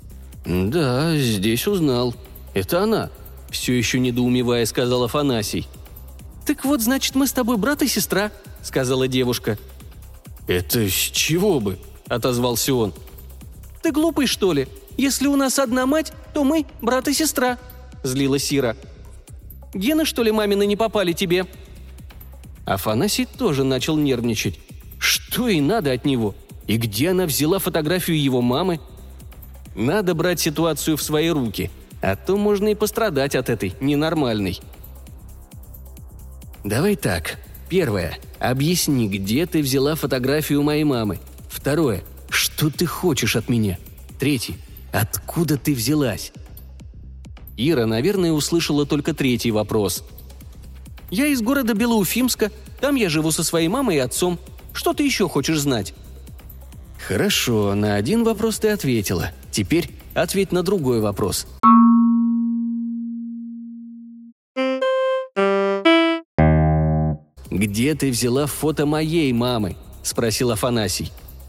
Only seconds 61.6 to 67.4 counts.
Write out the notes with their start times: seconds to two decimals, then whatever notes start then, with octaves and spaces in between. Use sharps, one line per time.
61.63 A#3 C#6 E6
64.57 C4
64.81 C5
65.37 G3
65.85 E4
66.38 D#2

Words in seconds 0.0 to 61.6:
«Да, здесь узнал. Это она»,– все еще недоумевая сказал Афанасий. «Так вот, значит, мы с тобой брат и сестра»,– сказала девушка. «Это с чего бы?»– отозвался он. «Ты глупый, что ли? Если у нас одна мать, то мы брат и сестра»,– злилась Ира. «Гены, что ли, мамины не попали тебе?» Афанасий тоже начал нервничать. Что ей надо от него? И где она взяла фотографию его мамы? Надо брать ситуацию в свои руки, а то можно и пострадать от этой ненормальной. Давай так. Первое. Объясни, где ты взяла фотографию моей мамы. Второе. Что ты хочешь от меня? Третье. Откуда ты взялась? Ира, наверное, услышала только третий вопрос. «Я из города Белоуфимска. Там я живу со своей мамой и отцом. Что ты еще хочешь знать?» «Хорошо, на один вопрос ты ответила. Теперь ответь на другой вопрос.